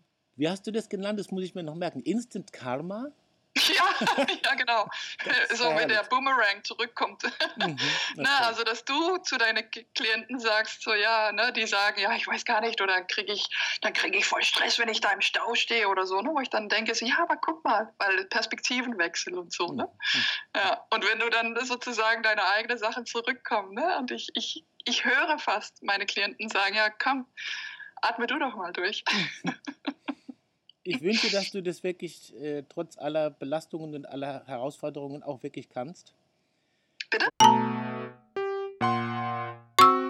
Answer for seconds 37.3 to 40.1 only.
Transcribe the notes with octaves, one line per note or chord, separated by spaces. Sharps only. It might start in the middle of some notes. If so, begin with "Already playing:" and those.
B2 A3 A5 A#5
G4
A#2 F#5 C6
C4 F#4 C#6 E6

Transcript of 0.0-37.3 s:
Wie hast du das genannt? Das muss ich mir noch merken. Instant Karma? Ja, ja genau. So wenn der Boomerang zurückkommt. Mhm, Na, also dass du zu deinen Klienten sagst, so ja, ne, die sagen, ja, ich weiß gar nicht, oder kriege ich, dann kriege ich voll Stress, wenn ich da im Stau stehe oder so, ne, wo ich dann denke, so, ja, aber guck mal, weil Perspektivenwechsel und so, ne? Mhm. Ja, und wenn du dann sozusagen deine eigene Sache zurückkommst, ne, und ich, ich, ich höre fast meine Klienten sagen, ja, komm, atme du doch mal durch. ich wünsche, dass du das wirklich äh, trotz aller Belastungen und aller Herausforderungen auch wirklich kannst. Bitte?